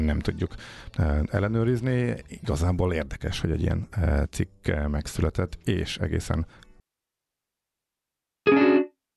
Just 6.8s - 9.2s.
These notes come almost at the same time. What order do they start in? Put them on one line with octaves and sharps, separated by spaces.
G#4 C#4 D4 F#4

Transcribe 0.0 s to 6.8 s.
nem tudjuk ellenőrizni. Igazából érdekes, hogy egy ilyen cikk megszületett, és egészen